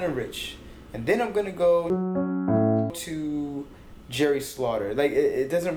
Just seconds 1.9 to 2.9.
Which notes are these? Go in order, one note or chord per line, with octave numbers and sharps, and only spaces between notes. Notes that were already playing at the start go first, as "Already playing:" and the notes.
Already playing: F#3
C#4
A2